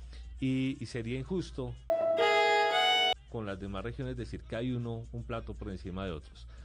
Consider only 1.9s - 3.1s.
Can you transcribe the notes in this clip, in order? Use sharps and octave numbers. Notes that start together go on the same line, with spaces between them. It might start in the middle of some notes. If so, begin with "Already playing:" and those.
Already playing: E5
E5
G#4 A#4
F#5